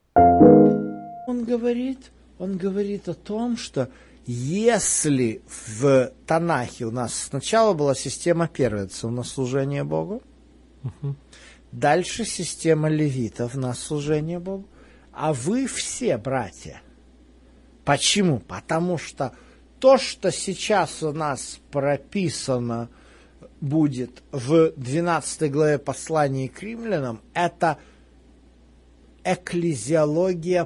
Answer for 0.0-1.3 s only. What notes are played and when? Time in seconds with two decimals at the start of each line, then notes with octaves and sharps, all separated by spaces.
0.16 F2 F5
0.40 D#3 G#3 B3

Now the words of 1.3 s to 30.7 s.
он говорит? Он говорит о том, что если в Танахе у нас сначала была система первенцев на служение Богу, дальше система левитов на служение Богу, а вы все братья. Почему? Потому что то, что сейчас у нас прописано будет в 12 главе послания к римлянам, это экклезиология